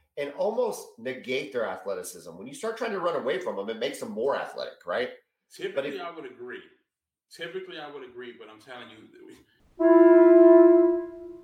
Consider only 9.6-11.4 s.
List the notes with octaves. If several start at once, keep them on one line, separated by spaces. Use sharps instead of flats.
E4 F4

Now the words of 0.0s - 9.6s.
and almost negate their athleticism. When you start trying to run away from them, it makes them more athletic, right? Typically, if, I would agree. Typically, I would agree, but I'm telling you,